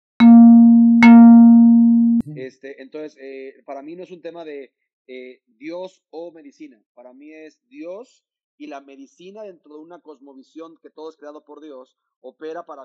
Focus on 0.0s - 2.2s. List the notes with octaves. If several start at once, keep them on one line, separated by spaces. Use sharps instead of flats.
A#3
A#3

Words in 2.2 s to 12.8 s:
este, entonces, eh, para mí no es un tema de eh, Dios o medicina, para mí es Dios y la medicina dentro de una cosmovisión que todo es creado por Dios opera para